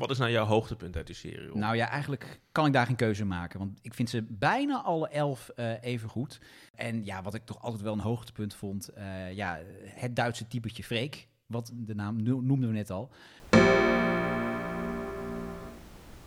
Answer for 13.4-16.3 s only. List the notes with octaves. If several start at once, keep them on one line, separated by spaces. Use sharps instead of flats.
A#1 G3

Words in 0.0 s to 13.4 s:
Wat is nou jouw hoogtepunt uit die serie? Nou ja, eigenlijk kan ik daar geen keuze maken. Want ik vind ze bijna alle elf eh, even goed. En ja, wat ik toch altijd wel een hoogtepunt vond... ja, het Duitse typetje Freek. Wat de naam no- noemden we net al.